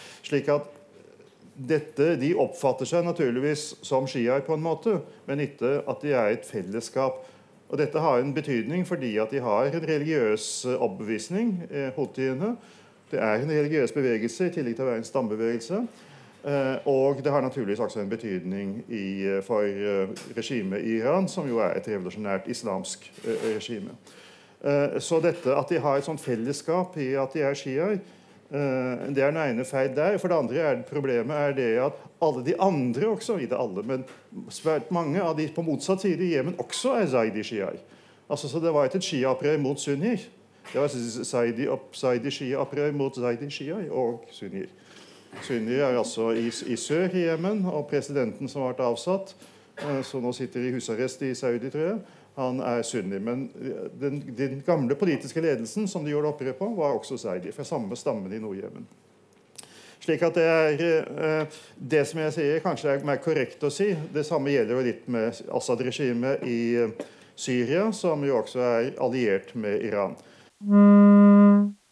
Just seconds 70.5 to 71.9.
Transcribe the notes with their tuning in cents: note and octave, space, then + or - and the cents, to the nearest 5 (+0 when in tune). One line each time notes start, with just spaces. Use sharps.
G#3 -35